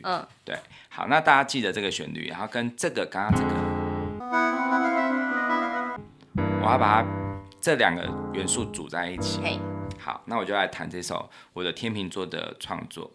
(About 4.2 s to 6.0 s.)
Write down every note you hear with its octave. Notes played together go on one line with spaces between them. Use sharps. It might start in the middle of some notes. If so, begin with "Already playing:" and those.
Already playing: B3
E4 F#5
C4
E4 F#5
F5
C4
E5
D4
B3
D#5
E4 E5
F5
B3
F#5